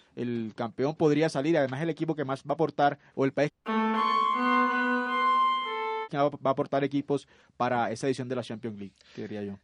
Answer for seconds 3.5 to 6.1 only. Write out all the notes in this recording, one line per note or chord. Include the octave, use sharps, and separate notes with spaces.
A3
C6 C#6
B3 C6
B3 B4
C6
A4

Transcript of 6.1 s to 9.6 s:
que va a aportar equipos para esa edición de la Champions League, diría yo.